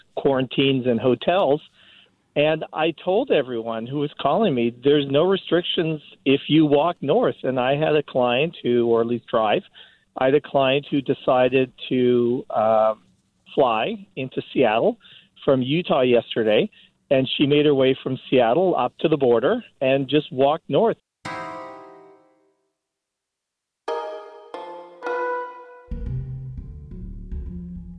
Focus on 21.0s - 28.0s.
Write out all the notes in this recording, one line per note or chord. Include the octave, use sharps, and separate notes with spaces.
D#4 E4 F#4 G4 C5
G#4 A#4 D#5
F3
F3 F4 B4
A#3
C3
D2
D1
D2
F3
E3